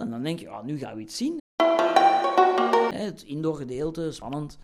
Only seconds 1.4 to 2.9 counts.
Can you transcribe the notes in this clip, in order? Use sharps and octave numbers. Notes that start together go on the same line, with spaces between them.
E4
F3
G5
C#5
F#4
A#3
A#4